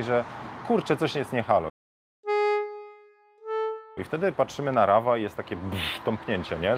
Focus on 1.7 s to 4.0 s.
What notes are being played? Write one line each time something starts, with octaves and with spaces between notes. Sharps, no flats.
G#4
A4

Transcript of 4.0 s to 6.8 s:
I wtedy patrzymy na rawa i jest takie brz, tąpnięcie, nie?